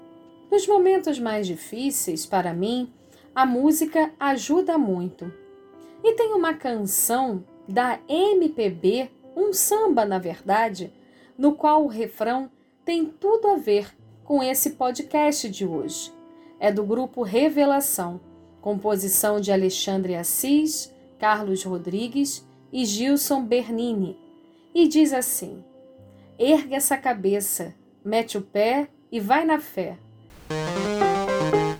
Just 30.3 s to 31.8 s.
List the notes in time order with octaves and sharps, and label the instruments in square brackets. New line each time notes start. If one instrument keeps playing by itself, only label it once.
[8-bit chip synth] D#3
F3
G3
G#3
[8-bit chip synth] F3 [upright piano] G4
[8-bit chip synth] G3
[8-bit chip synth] G3 [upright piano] C5
[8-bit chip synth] D#3
[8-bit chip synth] D#3 [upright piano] G#4